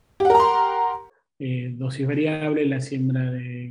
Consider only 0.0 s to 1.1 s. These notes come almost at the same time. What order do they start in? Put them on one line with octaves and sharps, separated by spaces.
G4 F#5 A#4 A#5 C6